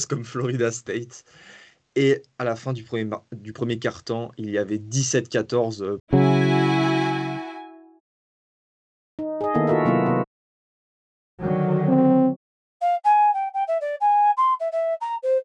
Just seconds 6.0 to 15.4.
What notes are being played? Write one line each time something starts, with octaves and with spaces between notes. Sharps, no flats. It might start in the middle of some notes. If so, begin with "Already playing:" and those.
C#3 F#3 E4 F#4 G#5
D#4
G#4 D#5
D#3 A#3 B3 E4 A4
F4 F#4 A4 A#4 E5
C3 F#3 A#3 B3 E4 F4
C3 B3
D3 D#3 F#3
C4
F5
G#5
G5
G5
E5
D5
G#5
C6
E5
E5
A#5
C5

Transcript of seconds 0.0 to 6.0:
comme Florida State. Et à la fin du premier, du quart-temps, il y avait 17-14 euh,